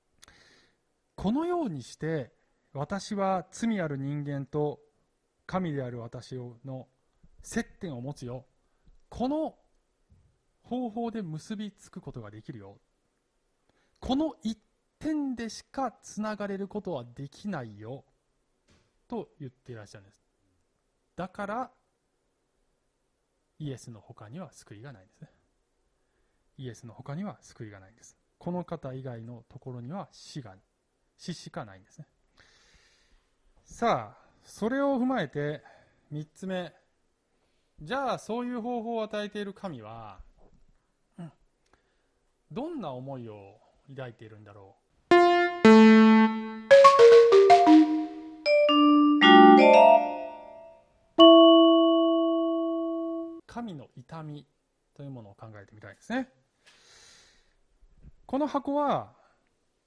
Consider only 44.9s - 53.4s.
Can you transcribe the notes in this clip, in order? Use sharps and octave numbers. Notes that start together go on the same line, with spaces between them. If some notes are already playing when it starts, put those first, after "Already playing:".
F4
A3
C#5
C#6
A#4
A#4
G4
F5
D#4
D5
D4
G3 A3 D4 F4 F#4 G5
C5 D5 D#5 A5
E5 F5 A#5
E4 E5 C#6 F#7